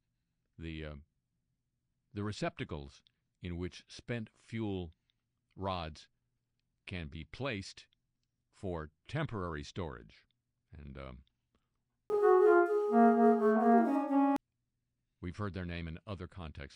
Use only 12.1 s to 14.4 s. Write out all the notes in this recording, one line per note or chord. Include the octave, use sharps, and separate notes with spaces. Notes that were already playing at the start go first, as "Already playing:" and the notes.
Already playing: G#4
F#4
F4
G#4
A#3
A#3
A3
B3
A#3 G#4
G4
E4
C#4 D#4
D4
C#4 D4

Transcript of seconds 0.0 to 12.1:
the uh, the receptacles in which spent fuel rods can be placed for temporary storage, and um,